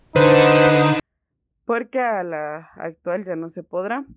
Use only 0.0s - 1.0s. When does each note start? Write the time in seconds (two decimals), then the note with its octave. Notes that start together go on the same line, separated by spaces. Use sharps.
0.16 D3 D#4 B4 C5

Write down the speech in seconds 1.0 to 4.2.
porque a la actual ya no se podrá.